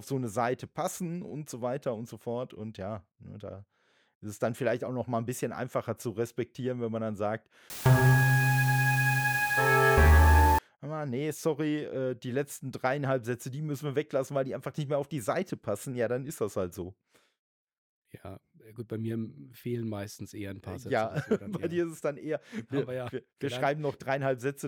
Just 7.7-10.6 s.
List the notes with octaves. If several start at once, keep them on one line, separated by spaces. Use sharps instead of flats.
C3 G#5
C3 A4
D#2 F#3 F#4 G4
F#2 D4 A5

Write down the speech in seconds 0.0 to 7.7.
so eine Seite passen und so weiter und so fort. Und ja, ne, da ist es dann vielleicht auch noch mal ein bisschen einfacher zu respektieren, wenn man dann sagt,